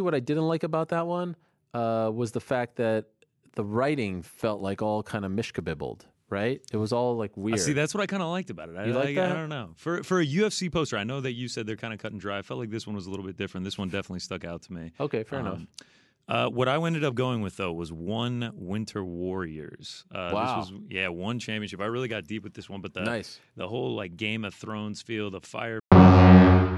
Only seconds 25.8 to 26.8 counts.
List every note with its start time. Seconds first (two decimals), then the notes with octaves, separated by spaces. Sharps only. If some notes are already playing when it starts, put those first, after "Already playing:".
25.92 F#2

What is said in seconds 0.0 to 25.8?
what I didn't like about that one uh, was the fact that the writing felt like all kind of mishkabibbled, right? It was all like weird. Uh, See, that's what I kind of liked about it. I, You like I, that? I don't know. For for a UFC poster, I know that you said they're kind of cut and dry. I felt like this one was a little bit different. This one definitely stuck out to me. okay, fair Um, enough. Uh, what I ended up going with though was one Winter Warriors. Uh, Wow. This was yeah one championship. I really got deep with this one, but the Nice. the whole like Game of Thrones feel, the fire